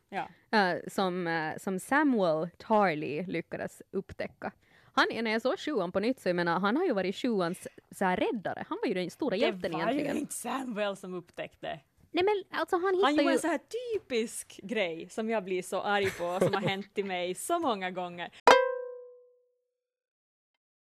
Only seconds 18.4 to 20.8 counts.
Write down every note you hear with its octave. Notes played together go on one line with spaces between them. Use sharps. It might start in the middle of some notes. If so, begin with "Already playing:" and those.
B4 C5